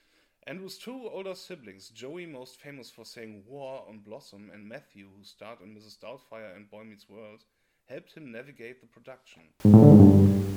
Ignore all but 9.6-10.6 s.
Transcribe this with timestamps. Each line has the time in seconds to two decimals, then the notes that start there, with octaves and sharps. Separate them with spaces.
9.65 G#2
9.74 A2
9.82 D3
9.91 G#2
10.00 G2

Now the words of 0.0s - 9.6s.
Andrew's two older siblings, Joey, most famous for saying war on Blossom, and Matthew, who starred in Mrs. Doubtfire and Boy Meets World, helped him navigate the production.